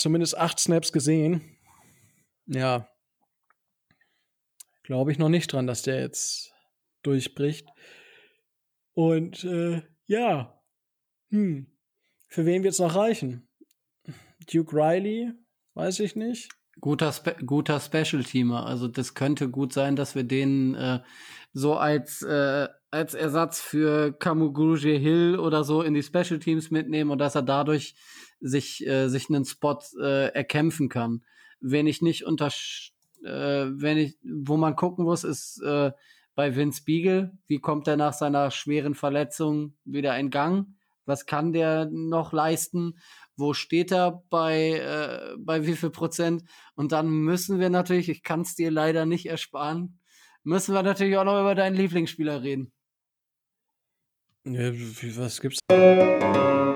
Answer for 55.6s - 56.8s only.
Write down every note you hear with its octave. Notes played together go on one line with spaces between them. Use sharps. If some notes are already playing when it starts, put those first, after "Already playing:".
F#3
D#4
G2
C#3